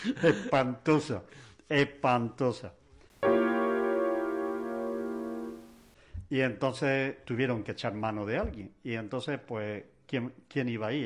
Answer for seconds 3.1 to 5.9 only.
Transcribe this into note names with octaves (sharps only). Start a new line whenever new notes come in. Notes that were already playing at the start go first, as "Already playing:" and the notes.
A#3 E4 F4 G4 A#4 C#5